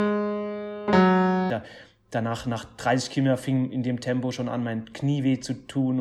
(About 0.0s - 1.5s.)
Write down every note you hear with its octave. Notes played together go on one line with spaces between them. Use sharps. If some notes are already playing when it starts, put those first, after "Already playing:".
Already playing: G#3
G#3
F#3